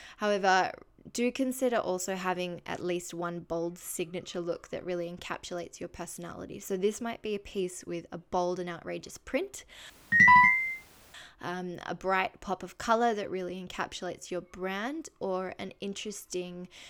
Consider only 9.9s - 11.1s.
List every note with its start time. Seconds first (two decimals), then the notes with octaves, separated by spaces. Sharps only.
10.12 A#6
10.20 B6
10.28 B5
10.36 B6
10.43 C7